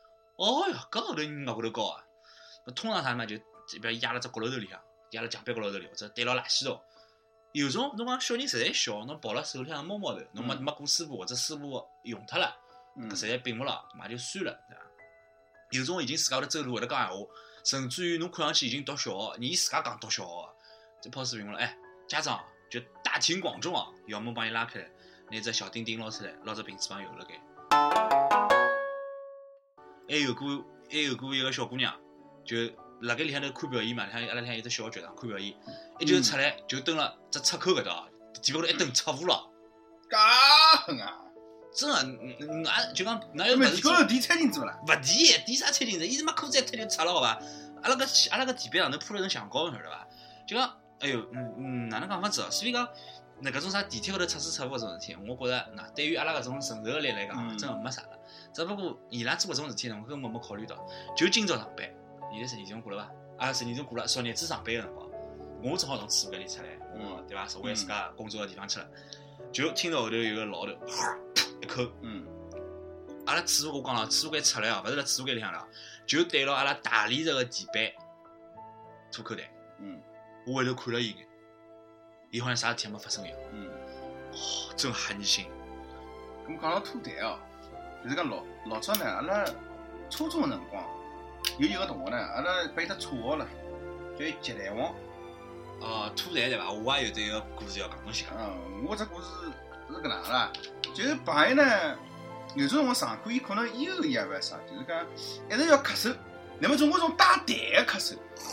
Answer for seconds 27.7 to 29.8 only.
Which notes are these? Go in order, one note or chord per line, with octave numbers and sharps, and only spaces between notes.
D3 A4
F#3 A3
C#3
G#3 B3
B2 C#5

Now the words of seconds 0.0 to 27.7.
哦哟，搿后头人额头头高啊！搿通常啥嘛就就比如压辣只角落头里向，压辣墙壁角落头里，或者对牢垃圾桶。有种侬讲小人实在小，侬抱辣手里向摸摸头，侬没嗯没过师傅或者师傅用脱了，实在并勿牢，嘛就算了，对伐？有种已经自家会得走路会得讲闲话，甚至于侬看上去已经读小学，伊自家讲读小学个，这抛视频我了，哎，家长就大庭广众啊，要么帮伊拉开来，拿只小钉钉捞出来，捞只瓶子帮油辣盖。